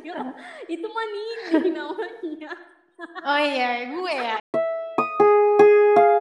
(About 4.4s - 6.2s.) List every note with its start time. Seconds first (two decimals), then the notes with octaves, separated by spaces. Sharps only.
4.54 E5
4.98 D#6
5.20 G#4
5.59 G#4
5.96 F5